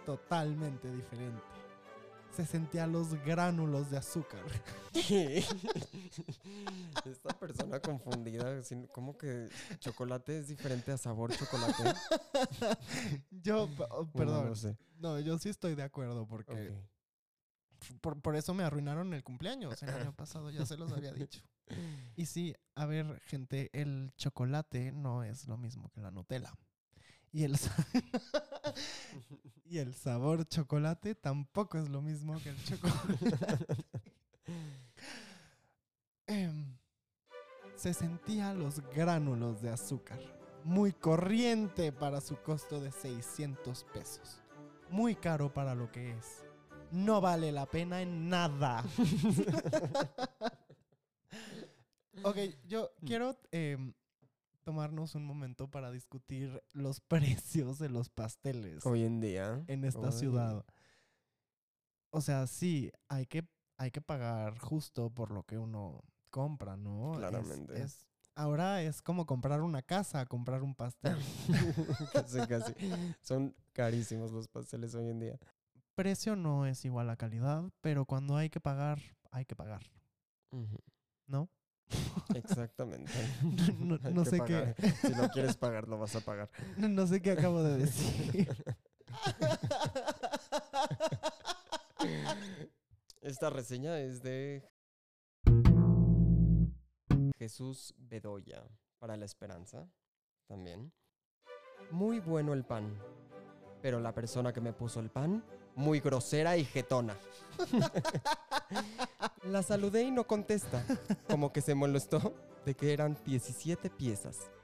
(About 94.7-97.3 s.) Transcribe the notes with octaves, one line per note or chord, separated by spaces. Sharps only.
A#2
A#1 E3
C#3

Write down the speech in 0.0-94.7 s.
totalmente diferente. Se sentía los gránulos de azúcar. ¿Qué? Esta persona confundida, ¿cómo que chocolate es diferente a sabor chocolate? Yo, oh, Bueno, perdón. no sé. No, yo sí estoy de acuerdo porque. Por, por eso me arruinaron el cumpleaños el año pasado, ya se los había dicho. Y sí, a ver, gente, el chocolate no es lo mismo que la Nutella. Y el, y el sabor chocolate tampoco es lo mismo que el chocolate. Em, se sentía los gránulos de azúcar. Muy corriente para su costo de 600 pesos. Muy caro para lo que es. No vale la pena en nada. ok, yo quiero em, tomarnos un momento para discutir los precios de los pasteles Hoy en día. en esta ciudad. O sea, sí, hay que, hay que pagar justo por lo que uno compra, ¿no? Es- Claramente. es- ahora es como comprar una casa, comprar un pastel. casi, casi. Son carísimos los pasteles hoy en día. Precio no es igual a calidad, pero cuando hay que pagar, hay que pagar. ¿no? Exactamente. No, sé pagar. qué, Si no quieres pagar, lo vas a pagar. no sé qué acabo de decir. Esta reseña es de